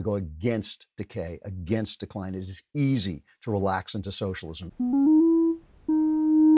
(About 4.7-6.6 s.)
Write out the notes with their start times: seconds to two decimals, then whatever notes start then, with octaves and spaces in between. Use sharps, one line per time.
4.79 B3
4.93 C#4
5.06 D#4
5.20 E4
5.88 D#4